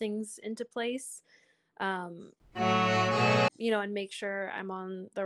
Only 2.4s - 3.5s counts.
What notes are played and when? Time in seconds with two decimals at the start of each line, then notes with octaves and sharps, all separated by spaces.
2.55 A2 F#3 A3 F#4
2.85 F#4
3.14 B2 F#3 A3 G#4